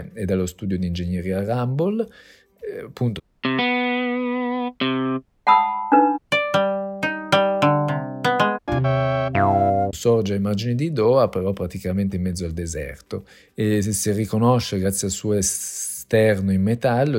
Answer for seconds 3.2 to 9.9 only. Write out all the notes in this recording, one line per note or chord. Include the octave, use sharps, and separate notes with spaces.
C3
B3
C3
F#5 A5 B5 D#6 E6
D4 D#4 B4
D5
G3
D#4
G3
D3
C3
B3
G#3
D#2 C3 D4 F4 G#5
C#5 E5 G5
G2 E4 F5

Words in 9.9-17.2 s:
sorge ai margini di Doha, però praticamente in mezzo al deserto. E si riconosce grazie al suo esterno in metallo